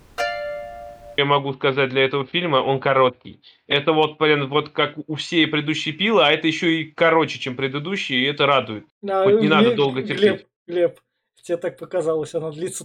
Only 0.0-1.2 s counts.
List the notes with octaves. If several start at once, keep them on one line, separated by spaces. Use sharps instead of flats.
D5 F5 F6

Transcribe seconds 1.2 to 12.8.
я могу сказать для этого фильма, он короткий. Это вот, блин, вот как у всей предыдущей пилы, а это еще и короче, чем предыдущие, и это радует. А, Хоть не надо долго терпеть. Глеб, Глеб, тебе так показалось, она длится